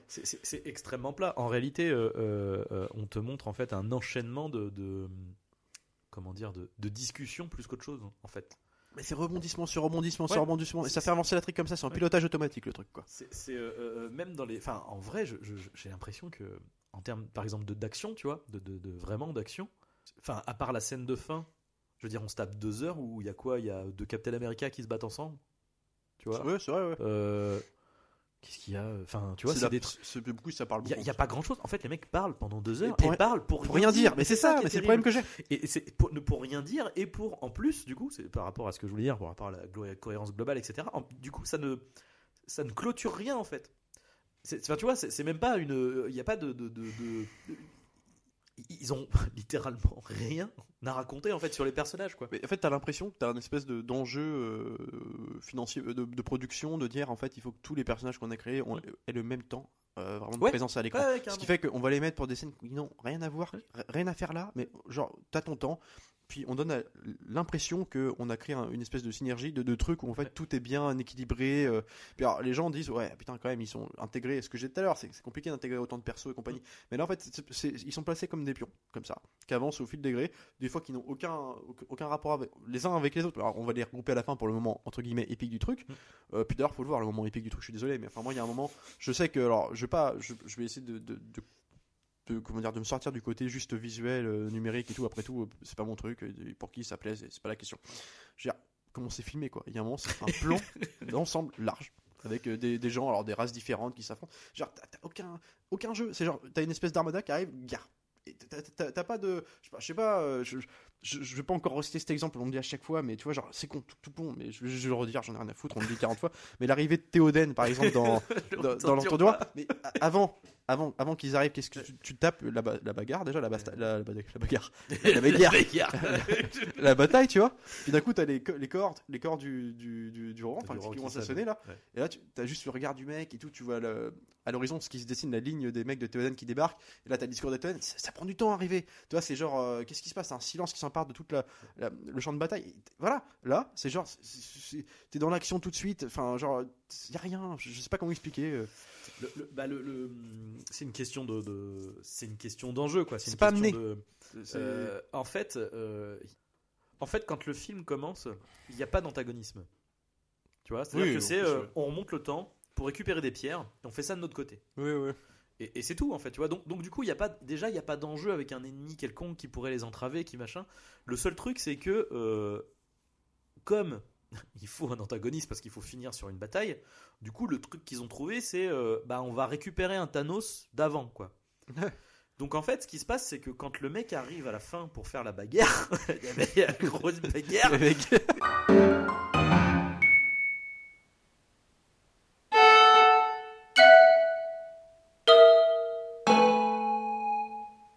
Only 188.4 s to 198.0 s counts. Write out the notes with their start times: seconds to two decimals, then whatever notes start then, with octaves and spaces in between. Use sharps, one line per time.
188.41 D6 D#6 F#6 A#6
188.69 F2 G3 A3 C#4
188.91 F6
189.08 C6
189.34 D#2 D#6 D#7 F#7
189.51 F2 C#3 F3 F#6 D7
190.02 C#7
192.53 A4 F#5
193.76 E5 F#5 F#6 C#7 F#7
195.28 A#4 E5 D#6
196.27 A3 B4 G#5